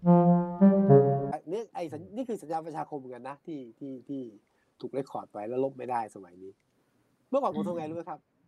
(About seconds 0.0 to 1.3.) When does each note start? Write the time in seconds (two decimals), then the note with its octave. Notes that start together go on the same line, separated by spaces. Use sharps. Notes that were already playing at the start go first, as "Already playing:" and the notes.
0.05 F3
0.61 G3
0.89 C#3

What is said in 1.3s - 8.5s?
นี่ไอ้นี่คือสัญญาประชาคมเหมือนกันนะที่ที่ที่ถูกเรคคอร์ดไปแล้วลบไม่ได้สมัยนี้เมื่อก่อนผมทำไงรู้ไหมครับ